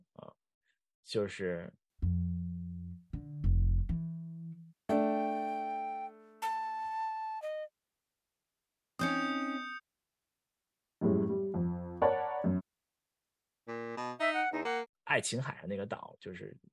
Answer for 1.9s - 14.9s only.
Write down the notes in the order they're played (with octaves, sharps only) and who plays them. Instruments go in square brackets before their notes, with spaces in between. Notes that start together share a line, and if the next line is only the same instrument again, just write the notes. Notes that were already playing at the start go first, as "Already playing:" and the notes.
[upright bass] F2
D3
F1
E3
[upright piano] A3 D4 [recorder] G5
[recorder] A5
D#5
[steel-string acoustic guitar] C4 C#4 D#4 [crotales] D#6 G6 C#7
[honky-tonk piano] F#2 A2 G3 G#3
G3
F2
A#4 C#5 D5 F#5 A5 B5
F#2
[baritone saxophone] A#2
B2
[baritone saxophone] D#4 [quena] E5
[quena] F#5
[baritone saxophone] E2 [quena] D#4
[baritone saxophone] A#3 [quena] F#5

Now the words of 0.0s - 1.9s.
啊，就是